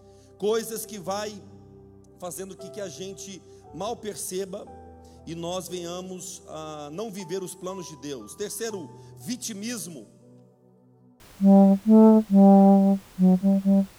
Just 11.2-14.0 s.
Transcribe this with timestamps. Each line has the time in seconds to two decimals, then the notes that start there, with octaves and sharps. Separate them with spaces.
11.41 G3
11.86 A3
12.30 G3
13.19 F#3
13.42 G3
13.64 G3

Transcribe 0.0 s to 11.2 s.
coisas que vai fazendo que, que a gente mal perceba e nós venhamos a não viver os planos de Deus. Terceiro, vitimismo.